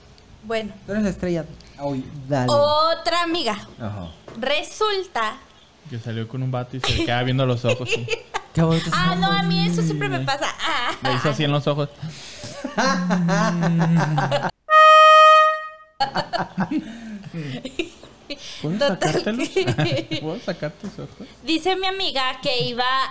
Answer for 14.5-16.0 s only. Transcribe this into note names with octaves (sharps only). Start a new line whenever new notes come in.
D#5